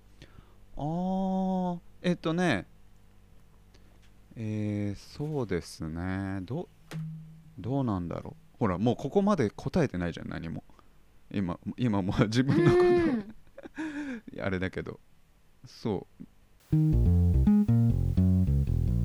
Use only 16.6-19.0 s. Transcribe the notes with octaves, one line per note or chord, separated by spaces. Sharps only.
D#3
A#1
F2
C2
G#3
A#2
F1
F#2
C#2
E1
A#1